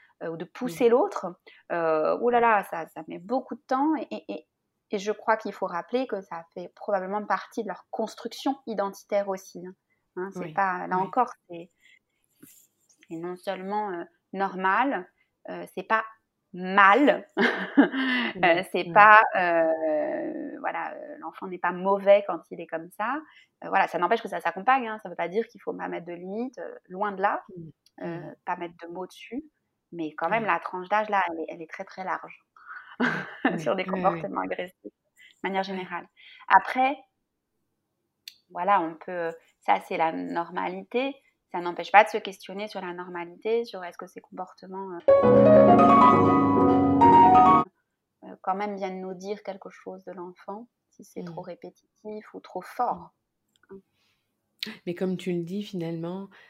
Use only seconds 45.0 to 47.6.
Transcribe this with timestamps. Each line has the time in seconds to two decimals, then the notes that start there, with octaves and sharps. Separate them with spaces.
45.08 C#5
45.23 C#2 B2 G#3 C#4 B4
45.34 C#5
45.45 D#5
45.56 C#5
45.67 D#2 D#3 F#3 A#3 C#4 F5
45.79 D#6
45.89 C#6
46.01 B5
46.12 G#1 G#2 D#3 F#3 C#4
46.56 F#2 C#3 F#3 B3
47.01 D#2 D#3 F#3 A#5
47.12 A#5
47.23 F#5
47.35 D#6
47.45 D#3 A#3 C#6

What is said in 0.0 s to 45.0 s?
ou de pousser l'autre, oh là là, ça, ça, met beaucoup de temps et, et, et je crois qu'il faut rappeler que ça fait probablement partie de leur construction identitaire aussi. Hein. Hein, c'est pas, là encore, c'est, non seulement euh, normal, euh, c'est pas mal, euh, c'est pas, voilà, l'enfant n'est pas mauvais quand il est comme ça. voilà, ça n'empêche que ça s'accompagne. Hein, ça ne veut pas dire qu'il faut pas mettre de limites, loin de là, pas mettre de mots dessus, mais quand même la tranche d'âge là, elle est très très large. sur des comportements agressifs, de manière générale. Après, voilà, on peut, ça c'est la normalité. Ça n'empêche pas de se questionner sur la normalité, sur est-ce que ces comportements euh,